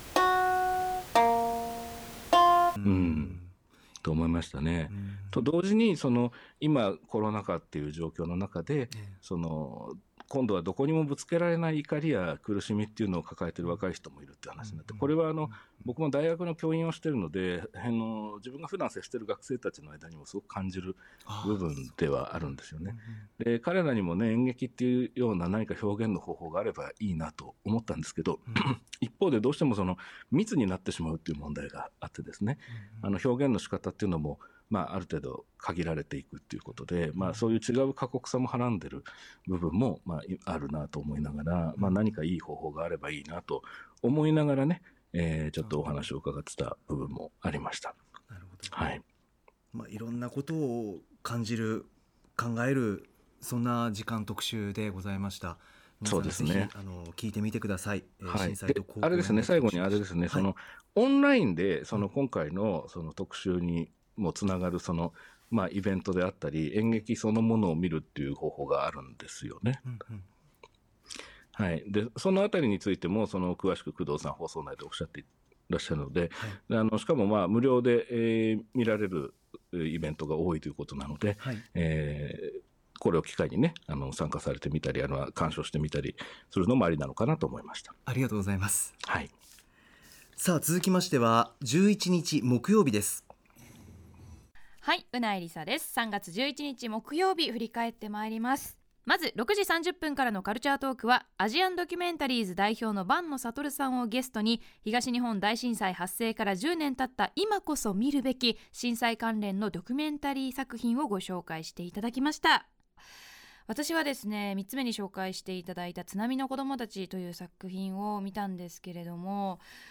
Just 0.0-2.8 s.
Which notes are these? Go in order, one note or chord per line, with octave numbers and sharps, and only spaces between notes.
F#4
A#3
F4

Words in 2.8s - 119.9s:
うん。と思いましたね。うん。と同時にその今コロナ禍っていう状況の中で、ええ。その今度はどこにもぶつけられない怒りや苦しみっていうのを抱えてる若い人もいるって話になって、これはあの僕も大学の教員をしてるのであの自分が普段接してる学生たちの間にもすごく感じる部分ではあるんですよね。で彼らにもね演劇っていうような何か表現の方法があればいいなと思ったんですけど、一方でどうしてもその密になってしまうっていう問題があってですね、あの表現の仕方っていうのも、まあ、ある程度限られていくっていうことで、まあ、そういう違う過酷さもはらんでる部分も、まあ、いあるなと思いながら、まあ、何かいい方法があればいいなと思いながらね、えーちょっとお話を伺ってた部分もありました。なるほど。はい、まあ、いろんなことを感じる考えるそんな時間特集でございました。そうですね。あの聞いてみてください。えーはい、あれですね、最後にあれですね、はい。そのオンラインでその今回のその特集にもつながるその、まあ、イベントであったり、演劇そのものを見るっていう方法があるんですよね。うんうんはい、でそのあたりについてもその詳しく工藤さん放送内でおっしゃっていらっしゃるので、であのしかもまあ無料で、えー見られるえーイベントが多いということなので、はいえーこれを機会にねあの参加されてみたりあの鑑賞してみたりするのもありなのかなと思いました。ありがとうございます。はい さあ続きましては11日木曜日です。はい、うないりさです。3月11日木曜日振り返ってまいります。まず6時30分からのカルチャートークはアジアンドキュメンタリーズ代表の坂野悟さんをゲストに東日本大震災発生から10年経った今こそ見るべき震災関連のドキュメンタリー作品をご紹介していただきました 私はですね3つ目に紹介していただいた「津波の子どもたち」という作品を見たんですけれども、